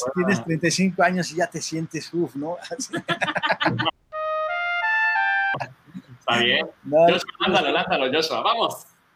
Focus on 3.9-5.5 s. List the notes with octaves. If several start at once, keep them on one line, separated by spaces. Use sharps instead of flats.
D#5
F5
A5
G5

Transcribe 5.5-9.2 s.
bien. No, Joshua, lánzalo, lánzalo, Joshua. Vamos.